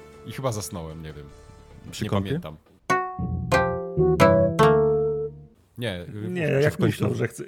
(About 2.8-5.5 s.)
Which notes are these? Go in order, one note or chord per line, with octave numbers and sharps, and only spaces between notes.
F#4
E1 B1 F2
F3 G4
D#2 E3 F#4
F1 G2 E3 E4 C#5
D2 A3 A#3 A4